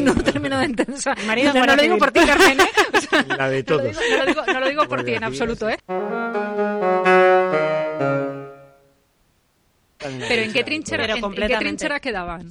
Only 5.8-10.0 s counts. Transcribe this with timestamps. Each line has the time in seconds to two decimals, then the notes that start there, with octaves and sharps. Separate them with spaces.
5.89 F#3
5.99 G#3
6.10 A#3
6.34 G#3
6.58 G#3
6.81 F#3
7.05 F#3
7.52 D#3
7.99 C#3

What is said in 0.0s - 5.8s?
no, no termino de entender. O sea, Marido no, lo digo por ti, Carmen, ¿eh? O sea, La de no lo todos. digo- No lo digo, no lo digo por ti en absoluto, ¿eh?